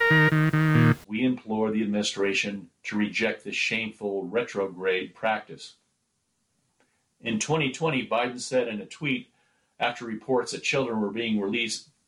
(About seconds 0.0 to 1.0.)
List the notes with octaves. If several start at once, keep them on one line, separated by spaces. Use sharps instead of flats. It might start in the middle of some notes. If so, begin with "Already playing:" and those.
Already playing: A#4
D#3
D#3
D#3
A#2